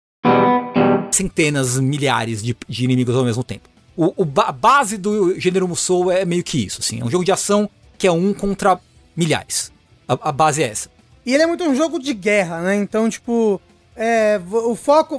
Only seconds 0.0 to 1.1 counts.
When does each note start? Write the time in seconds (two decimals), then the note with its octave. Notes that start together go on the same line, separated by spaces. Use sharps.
0.25 E2 B2 G3 B3
0.76 E2 B2 G3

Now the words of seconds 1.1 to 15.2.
centenas, milhares de, de inimigos ao mesmo tempo. O, o a base do gênero Musou é meio que isso, assim. É um jogo de ação que é um contra milhares. A, a base é essa. E ele é muito um jogo de guerra, né? Então, tipo, é, o foco.